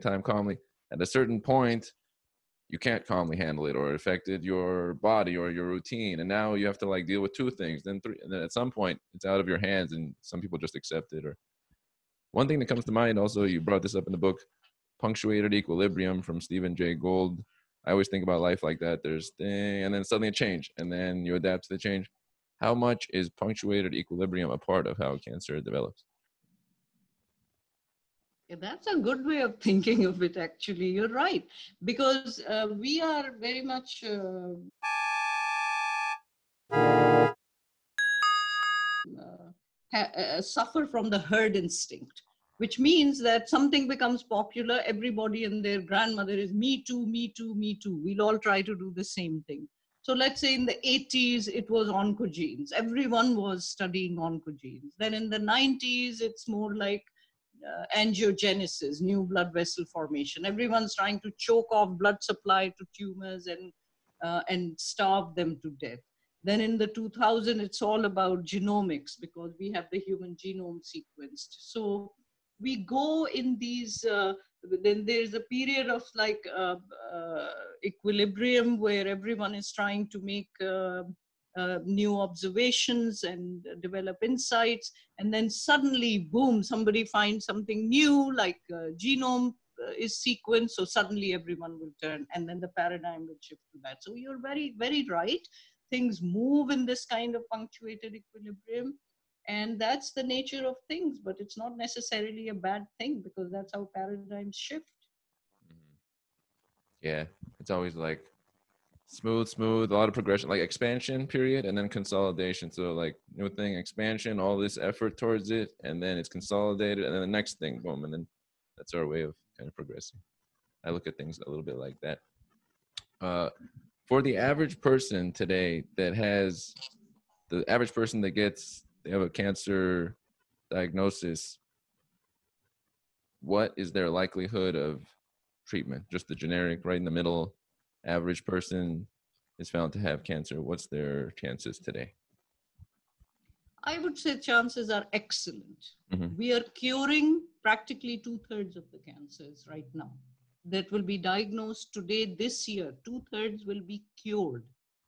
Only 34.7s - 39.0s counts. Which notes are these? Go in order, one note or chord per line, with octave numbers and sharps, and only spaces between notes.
G#5 A5 D6
A#2 D3 D#3 G#4 F5 B5
G#6
D#6
D#6